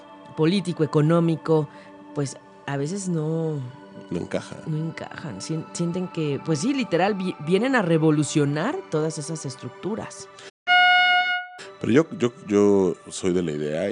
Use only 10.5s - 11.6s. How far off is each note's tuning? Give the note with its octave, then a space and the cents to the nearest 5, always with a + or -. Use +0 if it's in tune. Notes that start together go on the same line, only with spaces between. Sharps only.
F#5 -40